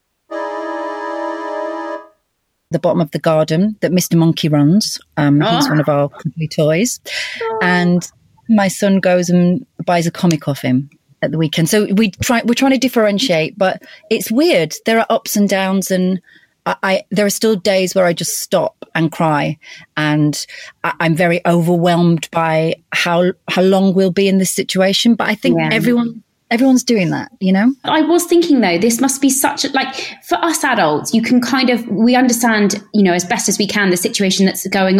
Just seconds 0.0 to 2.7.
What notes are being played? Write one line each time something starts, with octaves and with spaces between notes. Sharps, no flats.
D#4 E4 G#4 D5 D#5